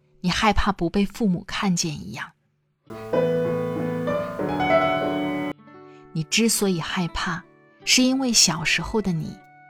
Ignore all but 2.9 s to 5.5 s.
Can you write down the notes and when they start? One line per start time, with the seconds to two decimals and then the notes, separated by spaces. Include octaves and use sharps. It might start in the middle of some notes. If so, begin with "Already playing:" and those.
Already playing: A2
3.13 E3 B3 B4
3.45 A2
3.76 E3 B3
4.07 F#2 D5
4.39 D3 F#3
4.49 G#5
4.60 F#5
4.70 F#2 E5
4.81 F#5
5.01 D3 F#3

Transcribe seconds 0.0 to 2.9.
你害怕不被父母看见一样。